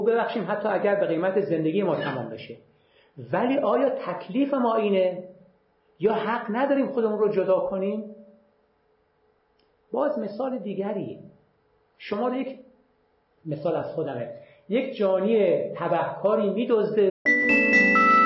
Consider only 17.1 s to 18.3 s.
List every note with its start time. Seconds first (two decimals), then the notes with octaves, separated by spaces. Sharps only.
17.25 B3 D4 B6
17.42 B3
17.49 A3 C#4 E7
17.72 G3 B3 B6
17.95 E6